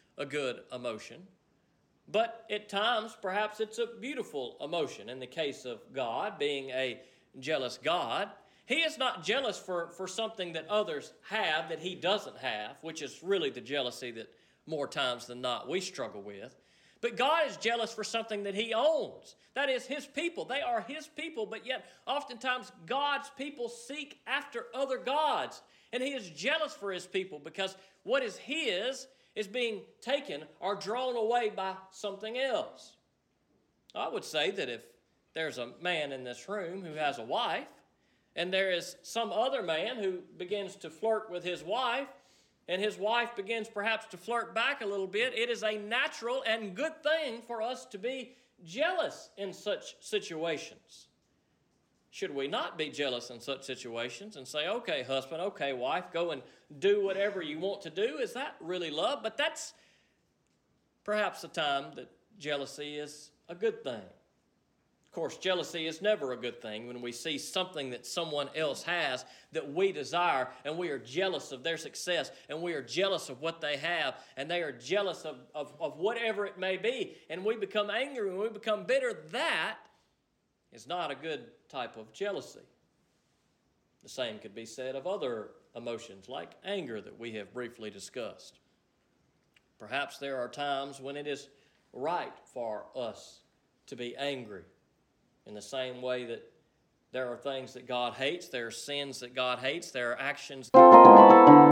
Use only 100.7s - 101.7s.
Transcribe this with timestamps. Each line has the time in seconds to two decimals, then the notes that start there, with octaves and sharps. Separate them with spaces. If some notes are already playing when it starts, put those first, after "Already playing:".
100.74 C4 F4 A4
100.91 A#3 F4 A#4 D#5
101.05 G#3 B3 E4
101.16 A5 B5 C#6
101.29 E4 A4
101.47 D3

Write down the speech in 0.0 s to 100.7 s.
a good emotion, but at times perhaps it's a beautiful emotion. In the case of God, being a jealous God, he is not jealous for, for something that others have that he doesn't have, which is really the jealousy that more times than not we struggle with. But God is jealous for something that he owns. That is his people. They are his people, but yet oftentimes God's people seek after other gods. And he is jealous for his people because what is his is being taken or drawn away by something else. I would say that if there's a man in this room who has a wife, and there is some other man who begins to flirt with his wife, and his wife begins perhaps to flirt back a little bit, it is a natural and good thing for us to be jealous in such situations. Should we not be jealous in such situations and say, okay, husband, okay, wife, go and do whatever you want to do? Is that really love? But that's perhaps a time that jealousy is a good thing course, jealousy is never a good thing when we see something that someone else has that we desire and we are jealous of their success and we are jealous of what they have and they are jealous of, of, of whatever it may be and we become angry and we become bitter. That is not a good type of jealousy. The same could be said of other emotions like anger that we have briefly discussed. Perhaps there are times when it is right for us to be angry in the same way that there are things that God hates, there are sins that God hates, there are actions